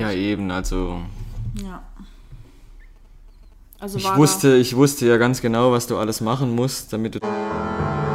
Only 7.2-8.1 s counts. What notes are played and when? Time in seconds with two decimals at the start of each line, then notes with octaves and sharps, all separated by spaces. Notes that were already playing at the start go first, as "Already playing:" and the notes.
7.22 A2 G#3
7.51 E1
7.79 D2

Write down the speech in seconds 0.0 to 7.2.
Ja, eben, also. Ja. Also ich wusste, ich wusste ja ganz genau, was du alles machen musst, damit du